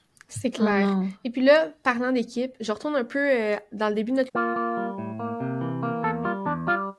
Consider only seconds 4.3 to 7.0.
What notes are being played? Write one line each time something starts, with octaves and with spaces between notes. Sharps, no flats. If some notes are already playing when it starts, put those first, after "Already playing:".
A#3 F4
A#3
G3
A2
A#3
C3
E3
A#3
E2 A4
G3 F4
E2 D4
G3 F4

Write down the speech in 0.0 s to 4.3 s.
C'est clair. Et puis là, parlant d'équipe, je retourne un peu euh, dans le début de notre